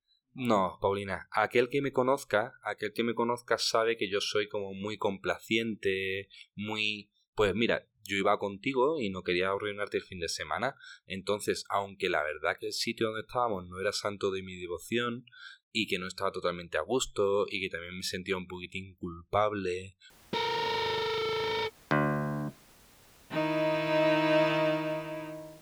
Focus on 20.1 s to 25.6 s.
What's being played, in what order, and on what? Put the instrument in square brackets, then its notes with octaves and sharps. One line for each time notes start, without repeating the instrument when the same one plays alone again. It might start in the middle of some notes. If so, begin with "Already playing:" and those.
[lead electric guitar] A4 A#4
[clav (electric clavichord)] D2
[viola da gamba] D#3 D#4 E4